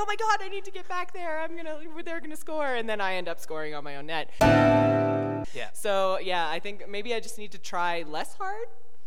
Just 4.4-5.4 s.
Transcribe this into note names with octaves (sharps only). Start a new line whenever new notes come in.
A2 D3 G3 B3 C4 E4 E5 A5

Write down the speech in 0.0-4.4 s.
oh my god I need to get back there I'm gonna they're gonna score and then I end up scoring on my own net.